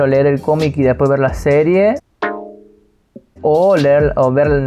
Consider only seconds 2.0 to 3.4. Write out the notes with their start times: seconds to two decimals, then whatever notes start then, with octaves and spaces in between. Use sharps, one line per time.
2.22 G#3 D4 D#4 F4 A4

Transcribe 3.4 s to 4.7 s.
¿O leer o ver